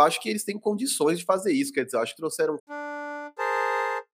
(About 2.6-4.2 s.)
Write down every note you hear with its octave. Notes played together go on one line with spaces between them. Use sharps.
D4
G#4 A#4 C5 A5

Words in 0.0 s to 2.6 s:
acho que eles têm condições de fazer isso, quer dizer, eu acho que trouxeram um